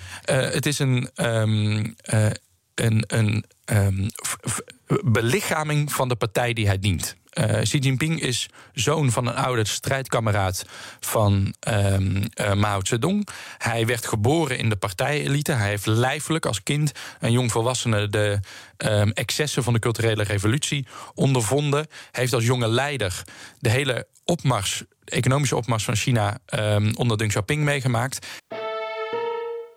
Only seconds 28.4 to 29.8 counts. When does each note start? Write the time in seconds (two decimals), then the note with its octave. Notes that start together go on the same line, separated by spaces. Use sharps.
28.52 A4 E5
29.13 A#4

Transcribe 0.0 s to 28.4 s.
Uh, het is een. Um, uh, een, een um, belichaming van de partij die hij dient. Uh, Xi Jinping is zoon van een oude strijdkameraad van um, uh, Mao Zedong. Hij werd geboren in de partijelite. Hij heeft lijfelijk als kind en jongvolwassene de um, excessen van de culturele revolutie ondervonden. Heeft als jonge leider de hele opmars economische opmars van China um, onder Deng Xiaoping meegemaakt.